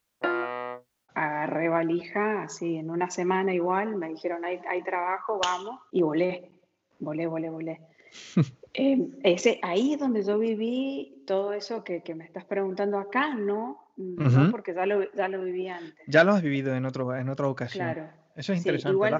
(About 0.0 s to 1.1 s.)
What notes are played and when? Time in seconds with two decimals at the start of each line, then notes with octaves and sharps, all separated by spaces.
0.23 B2 F4